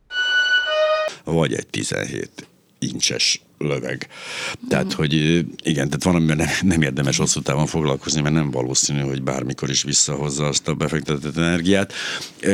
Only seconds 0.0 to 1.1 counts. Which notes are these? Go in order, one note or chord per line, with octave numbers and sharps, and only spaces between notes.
F#6
D#5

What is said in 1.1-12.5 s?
vagy egy 17 incses löveg. Tehát, mm. hogy igen, tehát van, amiben nem, nem érdemes hosszú távon foglalkozni, mert nem valószínű, hogy bármikor is visszahozza azt a befektetett energiát.